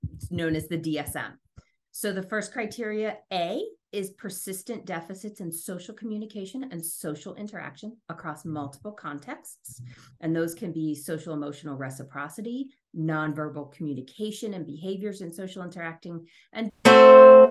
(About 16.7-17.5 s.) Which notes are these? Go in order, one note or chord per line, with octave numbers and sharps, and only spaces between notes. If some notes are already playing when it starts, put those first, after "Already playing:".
A3 C4 F#4 C5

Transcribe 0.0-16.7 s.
known as the DSM. So the first criteria A is persistent deficits in social communication and social interaction across multiple contexts. And those can be social emotional reciprocity, nonverbal communication and behaviors in social interacting, and